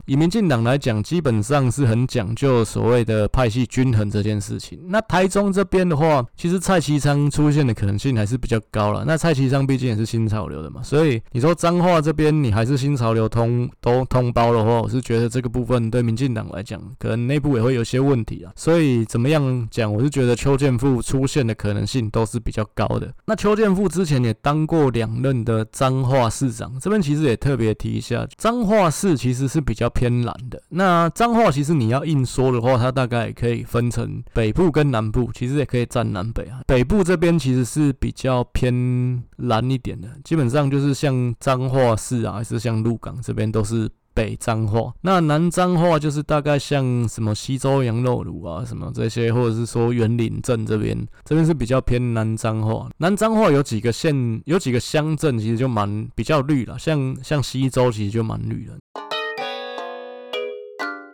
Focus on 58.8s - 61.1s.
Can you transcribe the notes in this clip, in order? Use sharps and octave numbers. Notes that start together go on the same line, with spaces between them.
G#3 D4
D4 A4 D#5 E6
B3 C#5 G5
F3
G#4 B4 D#5 D7
D4 F4 G4 F6 F#6 B6